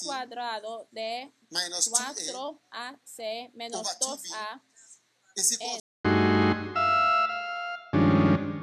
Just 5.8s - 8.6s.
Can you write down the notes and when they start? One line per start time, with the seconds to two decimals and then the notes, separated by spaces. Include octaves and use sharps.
6.05 G2 A3 D#4 F#4 G#4 C6
6.76 E5 F5 E6
7.29 F5
7.93 G2 D#3 F3 G#3 C#4 D4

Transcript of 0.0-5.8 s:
cuadrado de minus 2a 4ac menos over 2b 2a is equal